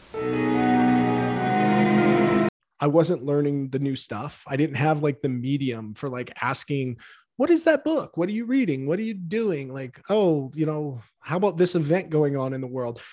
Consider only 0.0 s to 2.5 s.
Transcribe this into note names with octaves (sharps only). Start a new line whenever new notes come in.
B2 F#3 B3 D#4 A4
G#4
F#4
G4
G#4
G4
C3 D#3 G#3 C4 D#4 F#4
F4
F4
E4
E4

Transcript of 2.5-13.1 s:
I wasn't learning the new stuff. I didn't have like the medium for like asking, what is that book? What are you reading? What are you doing? Like, oh, you know, how about this event going on in the world?